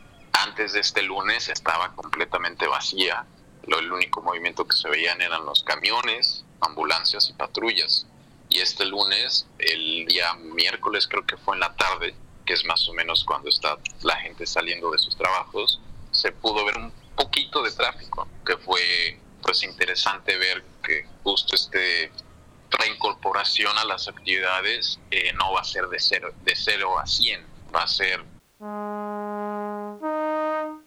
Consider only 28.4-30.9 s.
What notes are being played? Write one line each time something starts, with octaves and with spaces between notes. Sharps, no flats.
G#3
D#4